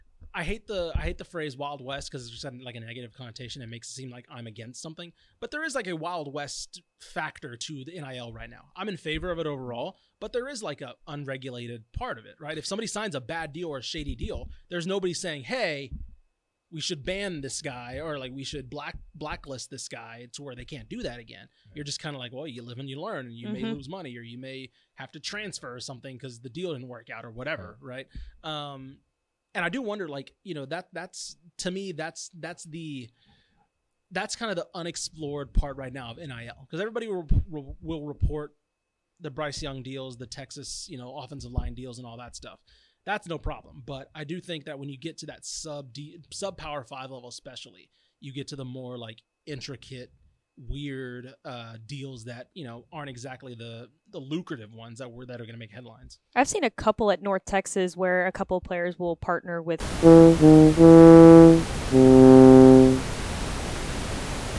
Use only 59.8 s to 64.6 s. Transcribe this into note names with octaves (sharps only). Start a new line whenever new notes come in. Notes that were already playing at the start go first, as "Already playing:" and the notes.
E3
D#3
E3
C3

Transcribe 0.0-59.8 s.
I hate the I hate the phrase Wild West because it's just like a negative connotation. It makes it seem like I'm against something, but there is like a Wild West factor to the NIL right now. I'm in favor of it overall, but there is like a unregulated part of it, right? If somebody signs a bad deal or a shady deal, there's nobody saying, "Hey, we should ban this guy or like we should black blacklist this guy to where they can't do that again. You're just kind of like, well, you live and you learn, and you may Mhm. lose money or you may have to transfer or something because the deal didn't work out or whatever, right? Um, and I do wonder, like, you know, that that's to me, that's that's the that's kind of the unexplored part right now of NIL because everybody will, will will report the Bryce Young deals, the Texas, you know, offensive line deals, and all that stuff. That's no problem. But I do think that when you get to that sub D, sub power five level, especially, you get to the more like intricate, weird uh, deals that you know aren't exactly the the lucrative ones that were that are going to make headlines. I've seen a couple at North Texas where a couple of players will partner with